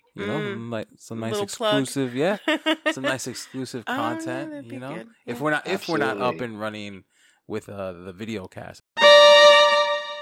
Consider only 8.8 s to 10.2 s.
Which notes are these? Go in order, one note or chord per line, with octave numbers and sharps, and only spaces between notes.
D5 A#5